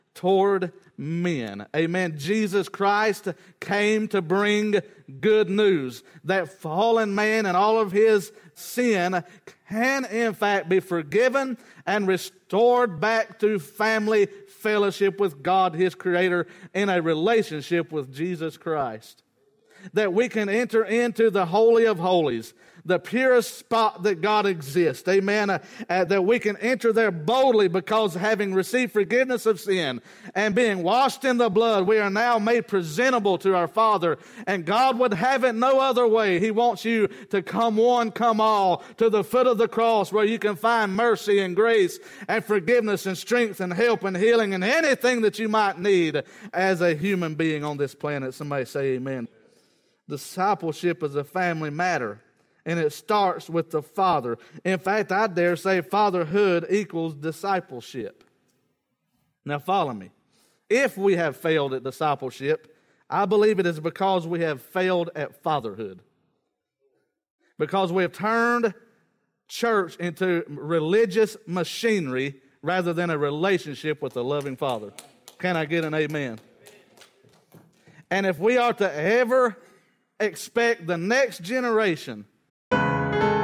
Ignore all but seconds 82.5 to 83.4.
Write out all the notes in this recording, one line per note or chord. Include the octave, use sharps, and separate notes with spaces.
E2 C#3 G#3 B4
G#4
C#3 G#3 A4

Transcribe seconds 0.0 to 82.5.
toward men. Amen. Jesus Christ came to bring good news that fallen man and all of his sin can in fact be forgiven and restored back to family fellowship with God, his creator, in a relationship with Jesus Christ that we can enter into the Holy of Holies, the purest spot that God exists. Amen. Uh, uh, that we can enter there boldly because having received forgiveness of sin and being washed in the blood, we are now made presentable to our Father. And God would have it no other way. He wants you to come one, come all to the foot of the cross where you can find mercy and grace and forgiveness and strength and help and healing and anything that you might need as a human being on this planet. Somebody say amen. Discipleship is a family matter, and it starts with the father. In fact, I dare say fatherhood equals discipleship. Now, follow me. If we have failed at discipleship, I believe it is because we have failed at fatherhood. Because we have turned church into religious machinery rather than a relationship with a loving father. Can I get an amen? And if we are to ever expect the next generation